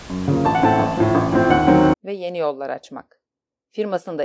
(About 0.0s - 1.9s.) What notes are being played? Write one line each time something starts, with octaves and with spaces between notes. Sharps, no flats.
F#2
C#3 F3 A#3
A1 A5
F#5
A2 A3 C4 A5
A1
A2 F3
A1
A2 F3 C4
D#2 F#5
D#3 F#3 C4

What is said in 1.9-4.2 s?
ve yeni yollar açmak. Firmasında